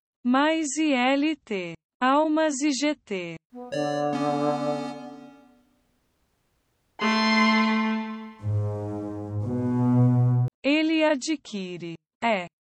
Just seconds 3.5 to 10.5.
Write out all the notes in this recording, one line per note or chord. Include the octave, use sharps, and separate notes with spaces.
B3
D3 C#5 D5
B3 C#4
A3 C6
G#2
B2